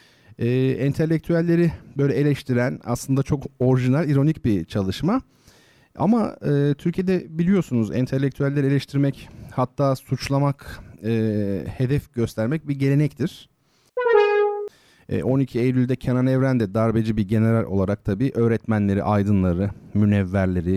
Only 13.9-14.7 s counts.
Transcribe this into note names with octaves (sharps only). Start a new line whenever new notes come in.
B4
A#4
G#4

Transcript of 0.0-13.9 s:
Ee, entelektüelleri böyle eleştiren aslında çok orijinal, ironik bir çalışma. Ama e, Türkiye'de biliyorsunuz entelektüelleri eleştirmek hatta suçlamak, e, hedef göstermek bir gelenektir.